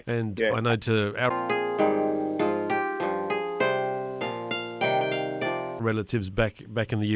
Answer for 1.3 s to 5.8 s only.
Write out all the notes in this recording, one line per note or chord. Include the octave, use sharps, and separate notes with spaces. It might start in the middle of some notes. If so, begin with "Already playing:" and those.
Already playing: A#2 F3 C4 F4
G#4
G#2 D#3 G3
G#2 F3 F4
G4
G2 F3
G#4
C3 G3 C5
A#2 F3 F5
F5
C3 D#3 G3 G5
G5
F5
C3 F3 D5